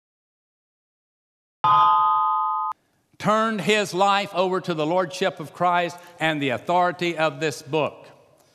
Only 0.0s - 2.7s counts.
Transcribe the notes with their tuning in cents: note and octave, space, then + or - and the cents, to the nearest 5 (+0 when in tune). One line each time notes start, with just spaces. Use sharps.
A5 -20 C6 -30 D#6 +0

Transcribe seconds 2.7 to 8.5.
turned his life over to the Lordship of Christ and the authority of this book.